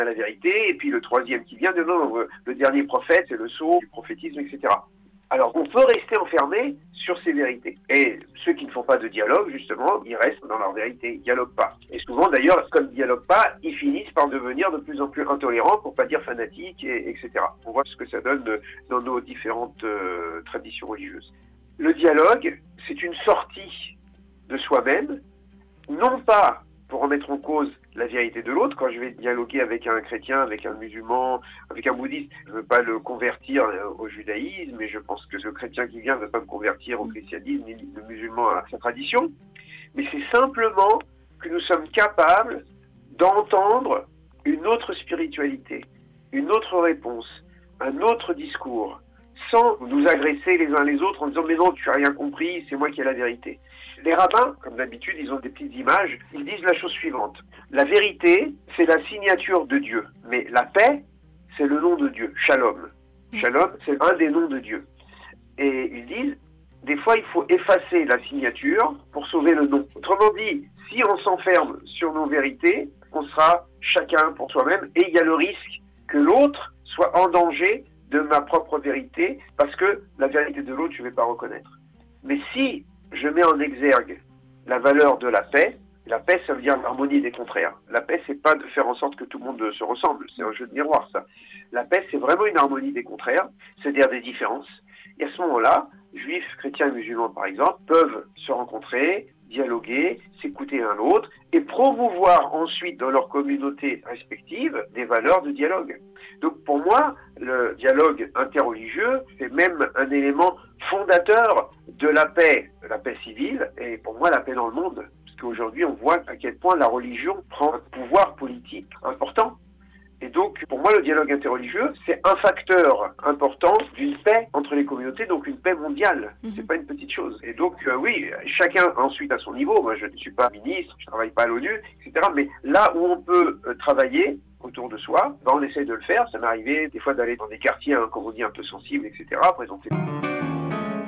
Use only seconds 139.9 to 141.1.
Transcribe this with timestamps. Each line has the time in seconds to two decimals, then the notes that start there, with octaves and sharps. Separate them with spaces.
139.91 D#3 F#3 F4
140.07 D3
140.23 D4 F#4 C5 D5
140.40 D#2 F3 C#4
140.71 G#3 A3 C#4